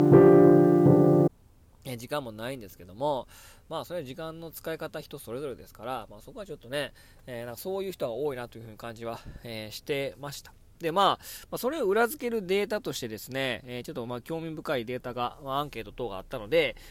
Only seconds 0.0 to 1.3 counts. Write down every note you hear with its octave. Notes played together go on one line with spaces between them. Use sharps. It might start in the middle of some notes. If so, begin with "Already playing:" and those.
Already playing: D3 F3 D4 G4
D3 F3 D4 G4
D3 F3 D4 G4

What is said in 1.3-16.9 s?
え時間もないんですけども、まあ、それは時間の使い方人それぞれですから、まあ、そこはちょっとね、えー、なんかそういう人が多いなというふうに感じは、えー、してました。で、まあ、まあ、それを裏付けるデータとしてですね、えー、ちょっとまあ興味深いデータが、まあ、アンケート等があったので、